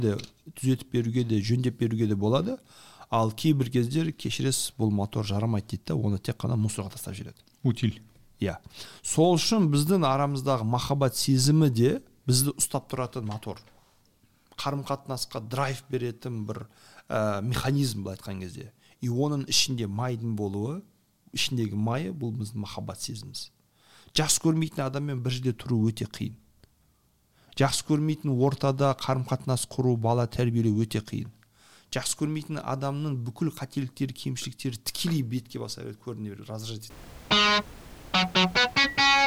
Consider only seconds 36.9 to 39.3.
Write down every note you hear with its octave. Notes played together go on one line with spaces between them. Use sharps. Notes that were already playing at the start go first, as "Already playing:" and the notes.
G#3
F#3
F#3
B3
C#4
C#4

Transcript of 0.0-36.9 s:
де түзетіп беруге де жөндеп беруге де болады. Ал кейбір кездер кешіресіз бұл мотор жарамайды дейді да оны тек қана мусорға тастап жібереді. Утиль. Иә. Сол үшін біздің арамыздағы махаббат сезімі де бізді ұстап тұратын мотор. Қарым қатынасқа драйв беретін бір ә, механизм былай айтқан кезде. И оның ішінде майдың болуы ішіндегі майы бұл біздің махаббат сезіміміз. Жақсы көрмейтін адаммен бір жерде тұру өте қиын. Жақсы көрмейтін ортада қарым қатынас құру бала тәрбиелеу өте қиын. Жақсы көрмейтін адамның бүкіл қателіктері кемшіліктері тікелей бетке баса береді көріне береді раздражать